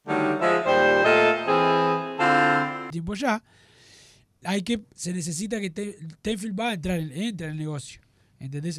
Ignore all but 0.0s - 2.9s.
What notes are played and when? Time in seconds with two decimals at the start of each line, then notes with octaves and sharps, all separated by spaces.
0.08 D3 D#3 F#3 G3 A3
0.41 F3 G#3 E5
0.66 D#2 A#2 G3 C5
1.05 A#2 A3 F4 A4 D#5
1.47 E3 C4 G#4
2.19 D3 C4 E4 F4 A4 C5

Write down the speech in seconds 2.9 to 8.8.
tiempo ya, hay que, se necesita que Te- Tenfield va a entrar, en- entra en el negocio. ¿Entendés?